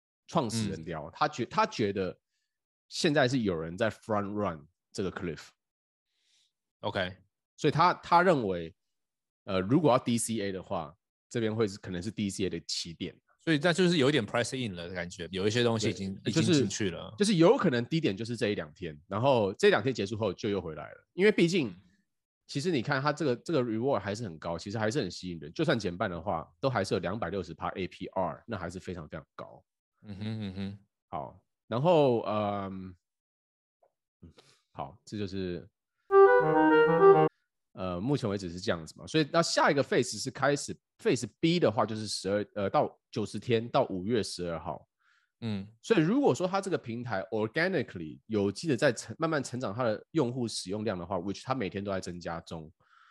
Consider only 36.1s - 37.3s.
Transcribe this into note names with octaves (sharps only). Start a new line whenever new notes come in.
G4
B4
D#3
D#4
A#4
E3
G4
D#3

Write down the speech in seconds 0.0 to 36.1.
创始人聊，嗯、他觉他觉得 现在是有人在 front run 这个 cliff，OK，所以他他认为，呃如果要 DCA 的话，这边会是可能是 DCA 的起点。所以那就是有一点 price in 了的感觉，有一些东西已经已经进去了，就是有可能低点就是这一两天，然后这两天结束后就又回来了。因为毕竟，其实你看它这个这个 reward 还是很高，其实还是很吸引人。就算减半的话，都还是有两百六十趴 APR，那还是非常非常高。嗯哼嗯哼，好，然后嗯，好，这就是